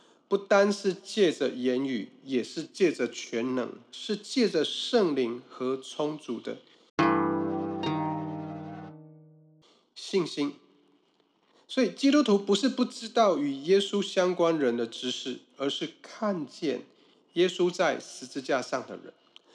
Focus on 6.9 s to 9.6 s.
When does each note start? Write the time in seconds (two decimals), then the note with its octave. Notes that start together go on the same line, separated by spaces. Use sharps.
6.99 G2 E3 A3
7.83 D#3 A#5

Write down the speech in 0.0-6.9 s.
不单是借着言语，也是借着全能，是借着圣灵和充足的